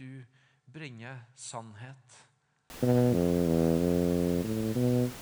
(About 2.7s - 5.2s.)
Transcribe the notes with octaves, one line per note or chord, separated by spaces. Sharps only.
B2
F2
E2
F2
A2
B2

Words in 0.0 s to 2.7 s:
du bringer sannhet